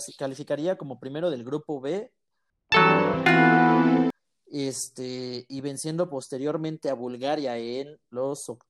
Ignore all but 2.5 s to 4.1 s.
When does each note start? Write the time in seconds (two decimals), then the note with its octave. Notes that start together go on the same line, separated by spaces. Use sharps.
2.72 G2 E3 F#3 C4 A4 A5
3.26 E3 B3 C4 F4 F#4 A4 F#5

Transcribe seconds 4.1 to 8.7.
este, y venciendo posteriormente a Bulgaria en los,